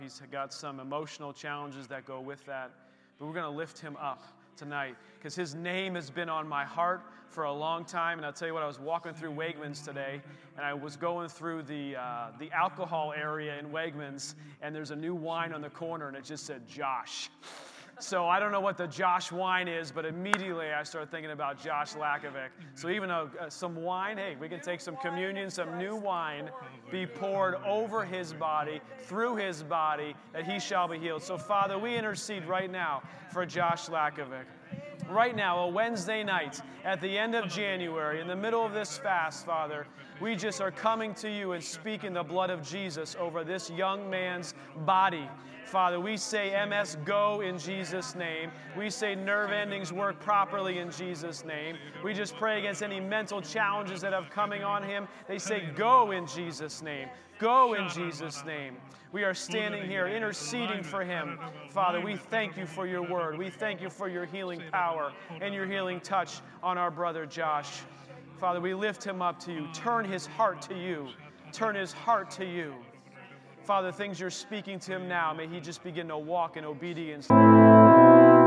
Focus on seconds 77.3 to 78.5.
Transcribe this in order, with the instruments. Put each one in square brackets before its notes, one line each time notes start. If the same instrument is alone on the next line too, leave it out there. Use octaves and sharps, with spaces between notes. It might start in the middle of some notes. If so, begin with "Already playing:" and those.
Already playing: [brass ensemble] A2 E3 C4 E4
B2